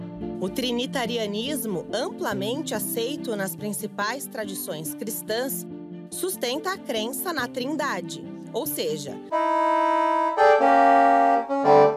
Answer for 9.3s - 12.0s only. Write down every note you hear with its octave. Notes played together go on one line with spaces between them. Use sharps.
D#4 E4
G#4 A4 D5 G5
A#3 C#4 G4
C#4
D3 G3 A3 C4 D5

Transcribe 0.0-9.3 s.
O trinitarianismo, amplamente aceito nas principais tradições cristãs, sustenta a crença na Trindade, ou seja,